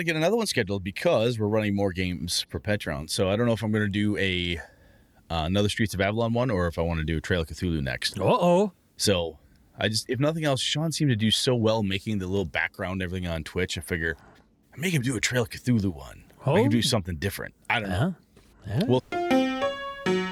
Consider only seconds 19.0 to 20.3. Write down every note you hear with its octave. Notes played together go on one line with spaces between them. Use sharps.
F4
C4
C#5
F#3